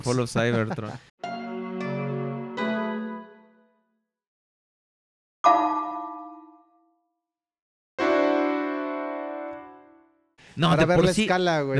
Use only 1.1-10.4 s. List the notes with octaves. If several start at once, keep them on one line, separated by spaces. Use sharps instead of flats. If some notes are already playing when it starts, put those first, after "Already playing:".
F#3 A#3 F5
C#3 D5
A3 G#4 B4
D#4 E4 F5 A5 B5 D6
D4 E4 F#4 C5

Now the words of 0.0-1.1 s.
Fall of Cybertron.